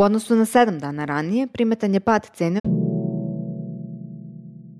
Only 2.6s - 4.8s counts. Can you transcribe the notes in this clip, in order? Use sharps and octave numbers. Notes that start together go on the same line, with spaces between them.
C3 D#3 E3 F#3 G3 A3